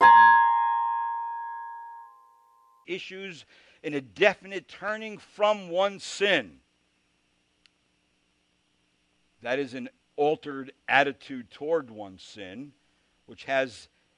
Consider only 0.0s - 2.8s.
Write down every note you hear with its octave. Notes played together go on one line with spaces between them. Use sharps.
G#5 A#5 C6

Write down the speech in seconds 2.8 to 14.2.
issues in a definite turning from one's sin. That is an altered attitude toward one's sin, which has